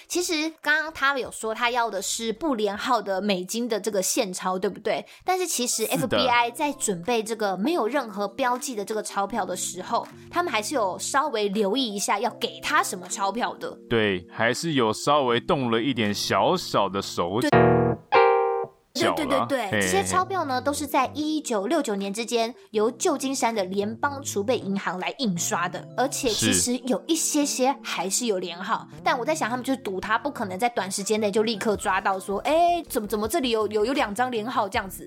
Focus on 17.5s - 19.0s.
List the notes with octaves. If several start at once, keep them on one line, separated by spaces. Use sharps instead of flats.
E2 B2 A#3
G4 A#4 C5 G5 G#5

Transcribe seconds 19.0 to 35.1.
对对对对对，这些钞票呢，都是在一九六九年之间由旧金山的联邦储备银行来印刷的，而且其实有一些些还是有连号。但我在想，他们就是赌他不可能在短时间内就立刻抓到，说，哎，怎么怎么这里有有有两张连号这样子。